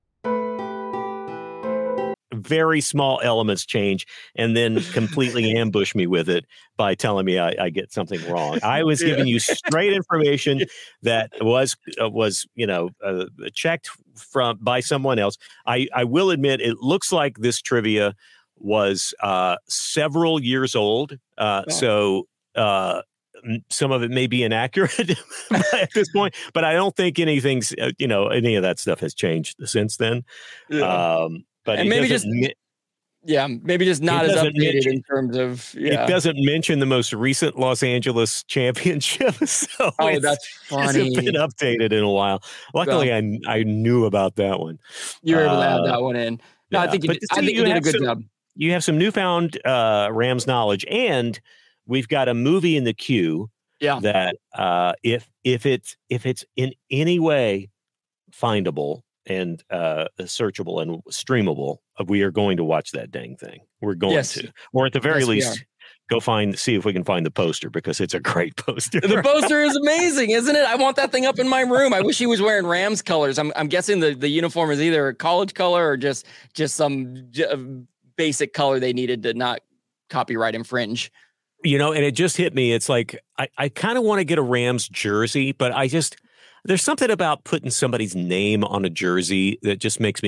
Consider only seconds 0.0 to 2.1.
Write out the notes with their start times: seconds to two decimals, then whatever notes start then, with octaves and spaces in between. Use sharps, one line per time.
0.24 A3 B4
0.59 G4
0.93 G4
1.27 E3
1.63 A3 C5
1.86 B4
1.98 G4